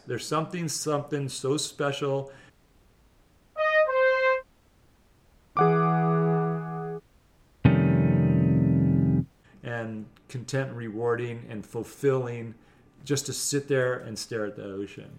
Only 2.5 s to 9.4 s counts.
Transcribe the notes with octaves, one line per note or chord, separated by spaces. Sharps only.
D#5
C5
E3 G#4 F#5 D6
F2 C3 D#3 G3 A3 C#4